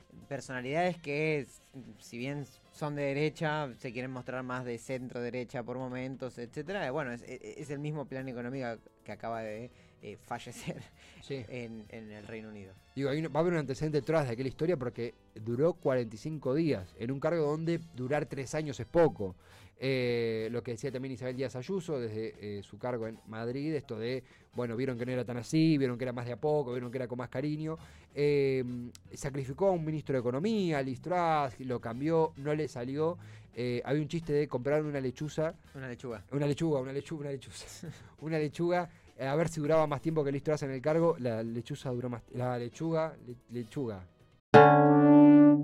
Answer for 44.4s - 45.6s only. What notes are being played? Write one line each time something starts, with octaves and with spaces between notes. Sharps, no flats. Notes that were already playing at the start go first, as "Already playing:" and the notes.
D3 C#4
D4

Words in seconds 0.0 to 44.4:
personalidades que, si bien son de derecha, se quieren mostrar más de centro derecha por momentos, etcétera. Bueno, es- es el mismo plan económico que acaba de eh, fallecer Sí. en, en el Reino Unido. Digo, hay un- va a haber un antecedente detrás de aquella historia porque duró 45 días en un cargo donde durar tres años es poco. Eh, lo que decía también Isabel Díaz Ayuso desde eh, su cargo en Madrid, esto de, bueno, vieron que no era tan así, vieron que era más de a poco, vieron que era con más cariño. Eh, sacrificó a un ministro de Economía, Liz Truss, lo cambió, no le salió. Eh, había un chiste de comprar una lechuza Una lechuga. una lechuga, una lechuga, una lechuga. una lechuga, a ver si duraba más tiempo que Liz Truss en el cargo. La lechuza duró más. La lechuga, le- lechuga.